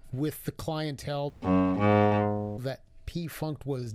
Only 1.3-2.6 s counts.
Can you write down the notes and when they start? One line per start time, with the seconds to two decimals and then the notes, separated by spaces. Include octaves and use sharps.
1.44 F#2
1.79 G#2